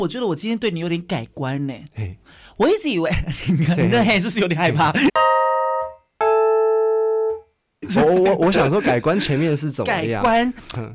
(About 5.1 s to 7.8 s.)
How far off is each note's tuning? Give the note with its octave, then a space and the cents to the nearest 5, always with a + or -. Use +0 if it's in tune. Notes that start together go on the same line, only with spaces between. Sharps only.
C5 +15 D#5 +15 A#5 +0
A4 +0 E5 +0 G#5 +0